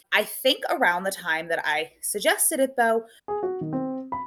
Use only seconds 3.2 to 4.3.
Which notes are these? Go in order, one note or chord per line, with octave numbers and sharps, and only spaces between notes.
G#4
F#4
D#3
C4
B5